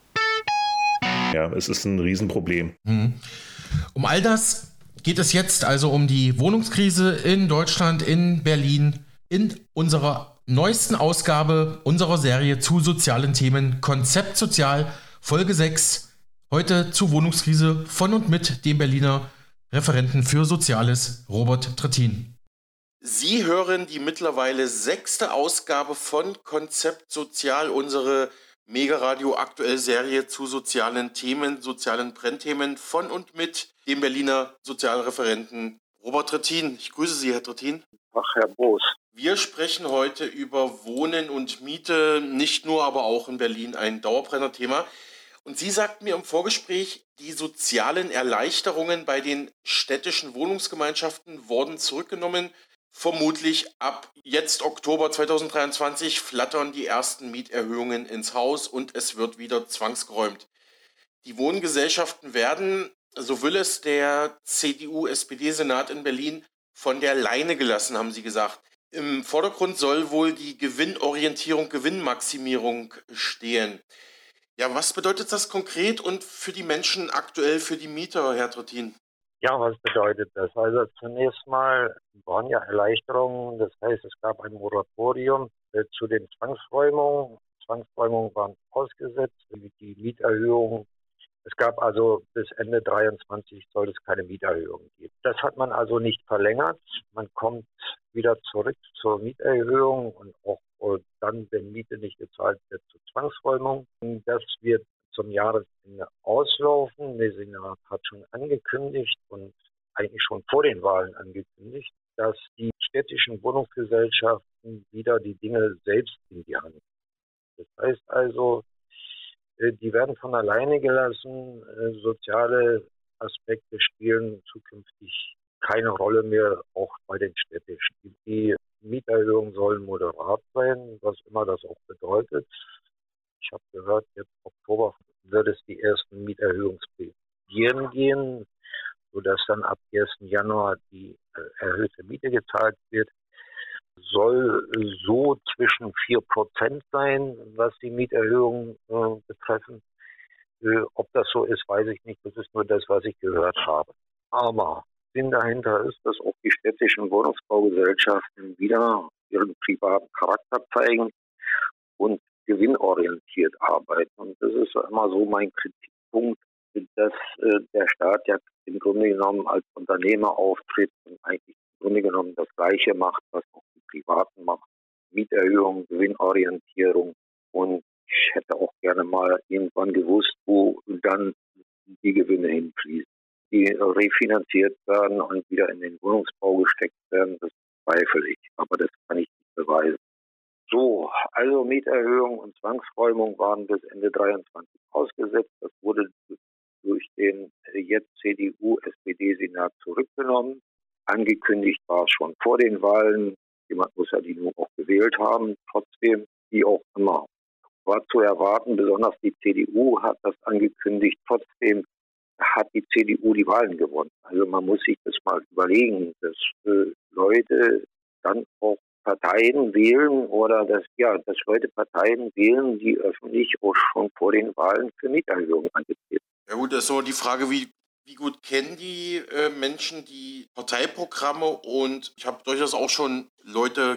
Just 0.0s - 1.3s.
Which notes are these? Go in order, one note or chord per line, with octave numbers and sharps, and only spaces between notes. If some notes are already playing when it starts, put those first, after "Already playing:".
A4
G#5
F#3 B3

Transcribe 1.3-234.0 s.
Ja, es ist ein Riesenproblem. Mhm. Um all das geht es jetzt also um die Wohnungskrise in Deutschland, in Berlin, in unserer neuesten Ausgabe unserer Serie zu sozialen Themen Konzept Sozial, Folge 6. Heute zur Wohnungskrise von und mit dem Berliner Referenten für Soziales, Robert Trittin. Sie hören die mittlerweile sechste Ausgabe von Konzept Sozial, unsere Mega Radio aktuell Serie zu sozialen Themen, sozialen Brennthemen von und mit dem Berliner Sozialreferenten Robert Trittin. Ich grüße Sie, Herr Trittin. Ach, Herr Boos. Wir sprechen heute über Wohnen und Miete, nicht nur, aber auch in Berlin ein Dauerbrenner-Thema. Und Sie sagten mir im Vorgespräch, die sozialen Erleichterungen bei den städtischen Wohnungsgemeinschaften wurden zurückgenommen. Vermutlich ab jetzt Oktober 2023 flattern die ersten Mieterhöhungen ins Haus und es wird wieder zwangsgeräumt. Die Wohngesellschaften werden, so will es der CDU-SPD-Senat in Berlin, von der Leine gelassen, haben sie gesagt. Im Vordergrund soll wohl die Gewinnorientierung, Gewinnmaximierung stehen. Ja, was bedeutet das konkret und für die Menschen aktuell, für die Mieter, Herr Trittin? Ja, was bedeutet das? Also zunächst mal waren ja Erleichterungen. Das heißt, es gab ein Moratorium äh, zu den Zwangsräumungen. Zwangsräumungen waren ausgesetzt, die Mieterhöhungen. Es gab also bis Ende 23 soll es keine Mieterhöhungen geben. Das hat man also nicht verlängert. Man kommt wieder zurück zur Mieterhöhung und auch dann, wenn Miete nicht gezahlt wird, zur Zwangsräumung. Das wird zum Jahresende auslaufen. Der Senat hat schon angekündigt und eigentlich schon vor den Wahlen angekündigt, dass die städtischen Wohnungsgesellschaften wieder die Dinge selbst in die Hand. Das heißt also, äh, die werden von alleine gelassen. Äh, soziale Aspekte spielen zukünftig keine Rolle mehr, auch bei den städtischen. Die Mieterhöhungen sollen moderat sein, was immer das auch bedeutet. Ich habe gehört, jetzt Oktober wird es die ersten Mieterhöhungsbegieren gehen, sodass dann ab 1. Januar die äh, erhöhte Miete gezahlt wird. Soll so zwischen 4 Prozent sein, was die Mieterhöhungen äh, betreffen. Äh, ob das so ist, weiß ich nicht. Das ist nur das, was ich gehört habe. Aber Sinn dahinter ist, dass auch die städtischen Wohnungsbaugesellschaften wieder ihren privaten Charakter zeigen und gewinnorientiert arbeiten. Und das ist immer so mein Kritikpunkt, dass äh, der Staat ja im Grunde genommen als Unternehmer auftritt und eigentlich im Grunde genommen das Gleiche macht, was auch die Privaten machen. Mieterhöhung, Gewinnorientierung. Und ich hätte auch gerne mal irgendwann gewusst, wo dann die Gewinne hinfließen. Die refinanziert werden und wieder in den Wohnungsbau gesteckt werden, das zweifle ich. Aber das kann ich nicht beweisen. So, also Mieterhöhung und Zwangsräumung waren bis Ende 23 ausgesetzt. Das wurde durch den jetzt CDU-SPD-Senat zurückgenommen. Angekündigt war es schon vor den Wahlen. Jemand muss ja die nur auch gewählt haben. Trotzdem, wie auch immer, war zu erwarten. Besonders die CDU hat das angekündigt. Trotzdem hat die CDU die Wahlen gewonnen. Also man muss sich das mal überlegen, dass äh, Leute dann auch Parteien wählen oder dass, ja, dass Leute Parteien wählen, die öffentlich auch schon vor den Wahlen für Mieterhöhungen angetreten Ja gut, das ist so die Frage, wie, wie gut kennen die äh, Menschen die Parteiprogramme und ich habe durchaus auch schon Leute